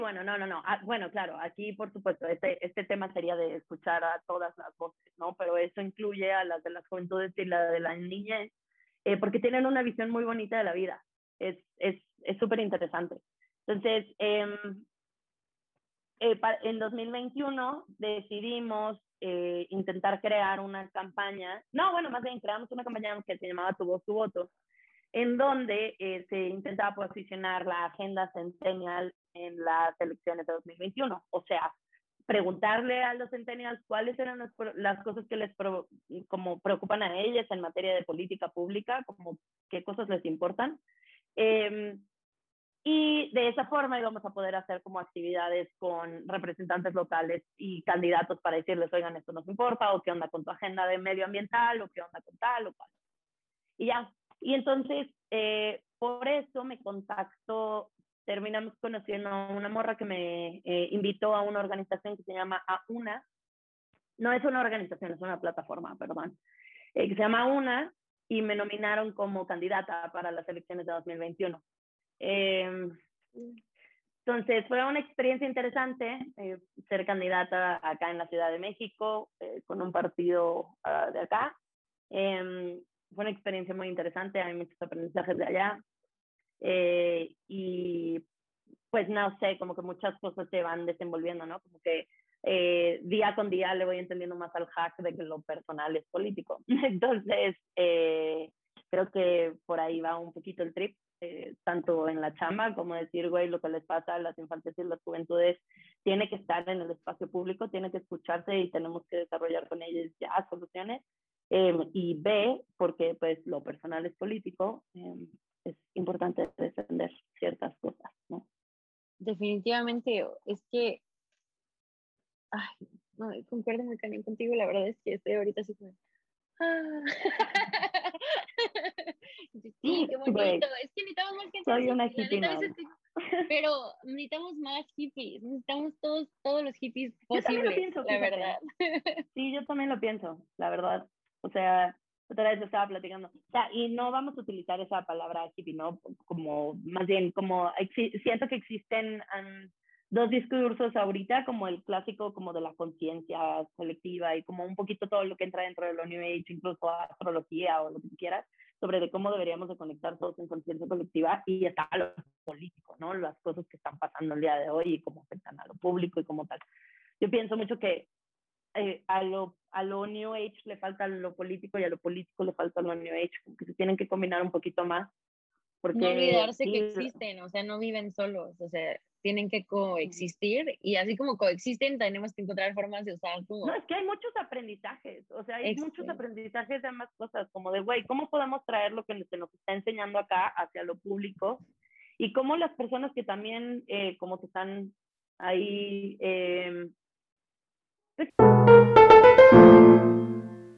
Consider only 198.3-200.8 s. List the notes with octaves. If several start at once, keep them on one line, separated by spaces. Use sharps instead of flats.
B2 G#3 B3 A4
A#4
A4
A4
B4
C5
A#2 F3 A3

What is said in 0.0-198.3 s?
bueno, no, no, no. Ah, bueno, claro, aquí por supuesto, este, este tema sería de escuchar a todas las voces, ¿no? Pero eso incluye a las de las juventudes y la de la niñez, eh, porque tienen una visión muy bonita de la vida. Es súper es, interesante. Entonces, em, eh, en 2021 decidimos eh, intentar crear una campaña, no, bueno, más bien creamos una campaña que se llamaba Tu voz, tu voto, en donde se intentaba posicionar la agenda centennial en las elecciones de 2021. O sea, preguntarle a los centennials cuáles eran las, cosas que les como preocupan a ellas en materia de política pública, como qué cosas les importan. Em, y de esa forma íbamos a poder hacer como actividades con representantes locales y candidatos para decirles, oigan, esto nos importa, o qué onda con tu agenda de medioambiental, o qué onda con tal o cual. Y ya. Y entonces, eh, por eso me contactó terminamos conociendo a una morra que me eh, invitó a una organización que se llama AUNA. No es una organización, es una plataforma, perdón. Eh, que se llama AUNA y me nominaron como candidata para las elecciones de 2021. Em, entonces fue una experiencia interesante eh, ser candidata acá en la Ciudad de México con un partido ah, de acá. Em, fue una experiencia muy interesante, hay muchos aprendizajes de allá. Eh, y pues no sé, como que muchas cosas se van desenvolviendo, ¿no? Como que eh, día con día le voy entendiendo más al hack de que lo personal es político. Entonces, eh, creo que por ahí va un poquito el trip, tanto en la chamba como decir, güey, lo que les pasa a las infantes y las juventudes tiene que estar en el espacio público, tiene que escucharse y tenemos que desarrollar con ellos ya soluciones. y B, porque pues lo personal es político, es importante defender ciertas cosas, ¿no? Definitivamente, es que, ay, no, concuerdo muy cañón contigo, la verdad es que estoy ahorita así como, ah. sí, qué bonito, es que necesitamos más gente. Soy una pero necesitamos más hippies, necesitamos todos, todos los hippies posibles, la verdad. Sí, yo también lo pienso, la verdad. O sea, otra vez estaba platicando. O sea, y no vamos a utilizar esa palabra hippie, ¿no? Como, más bien, como, siento que existen dos discursos ahorita, como el clásico, como de la conciencia colectiva y como un poquito todo lo que entra dentro de lo New Age, incluso astrología o lo que quieras, sobre de cómo deberíamos de conectar todos en conciencia colectiva y está lo político, ¿no? Las cosas que están pasando el día de hoy y cómo afectan a lo público y como tal. Yo pienso mucho que eh, a, lo, a lo New Age le falta lo político y a lo político le falta lo New Age, como que se tienen que combinar un poquito más. Porque, no olvidarse que existen, o sea, no viven solos, o sea, tienen que coexistir y así como coexisten tenemos que encontrar formas de usar como... No, es que hay muchos aprendizajes, o sea, hay muchos aprendizajes de ambas cosas, como de, güey, ¿cómo podemos traer lo que se nos está enseñando acá hacia lo público? Y cómo las personas que también, eh, como que están ahí eh, pues